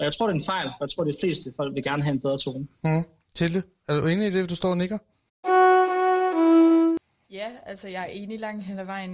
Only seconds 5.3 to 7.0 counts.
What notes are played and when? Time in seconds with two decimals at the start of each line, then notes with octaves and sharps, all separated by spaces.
5.46 F#4
5.91 F#4
6.36 E4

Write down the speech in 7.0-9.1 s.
Ja, altså jeg er enig langt hen ad vejen.